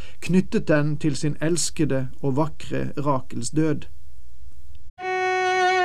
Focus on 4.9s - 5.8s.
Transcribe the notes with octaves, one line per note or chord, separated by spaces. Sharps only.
F#4